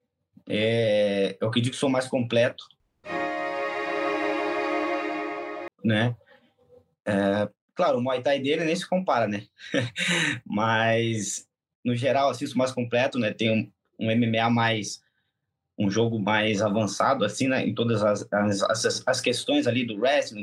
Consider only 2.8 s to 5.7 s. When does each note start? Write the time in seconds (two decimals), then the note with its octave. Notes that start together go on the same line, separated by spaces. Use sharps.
3.05 D#4 F4 G#4 C#5 D#5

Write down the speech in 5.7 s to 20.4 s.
né. É, claro, o Muay Thai dele nem se compara, né. Mas no geral, sou mais completo, né. Tem um, um MMA mais um jogo mais avançado, assim, né, em todas as, as, as, questões ali do wrestling,